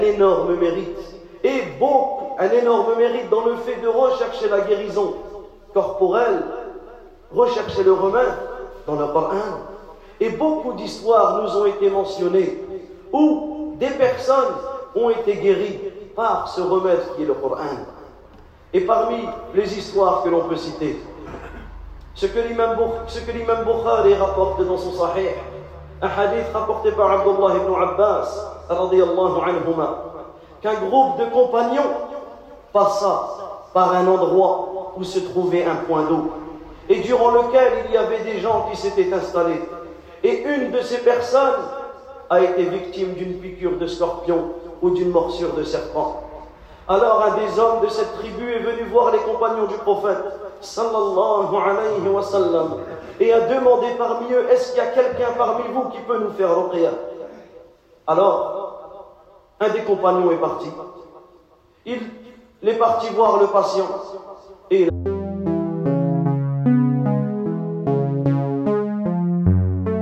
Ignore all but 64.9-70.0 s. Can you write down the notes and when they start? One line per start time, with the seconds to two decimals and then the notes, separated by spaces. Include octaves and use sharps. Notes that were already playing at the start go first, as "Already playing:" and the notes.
Already playing: F2
65.06 G3
65.46 E3
65.86 C#3
66.26 C#3
66.66 B3
67.06 G#3
67.46 E3
67.87 C#3
68.25 C#3
68.66 G#3
69.06 F3
69.46 F#2
69.86 A3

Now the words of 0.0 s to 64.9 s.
énorme mérite et beaucoup, un énorme mérite dans le fait de rechercher la guérison corporelle, rechercher le remède dans le Coran. Et beaucoup d'histoires nous ont été mentionnées où des personnes ont été guéries par ce remède qui est le Coran. Et parmi les histoires que l'on peut citer, ce que l'imam Bukhari rapporte dans son Sahih, un hadith rapporté par Abdullah ibn Abbas, qu'un groupe de compagnons passa par un endroit où se trouvait un point d'eau, et durant lequel il y avait des gens qui s'étaient installés. Et une de ces personnes a été victime d'une piqûre de scorpion ou d'une morsure de serpent. Alors un des hommes de cette tribu est venu voir les compagnons du prophète, sallallahu alayhi wa sallam, et a demandé parmi eux, est-ce qu'il y a quelqu'un parmi vous qui peut nous faire ruqya Alors, un des compagnons est parti. Il, est parti voir le patient et il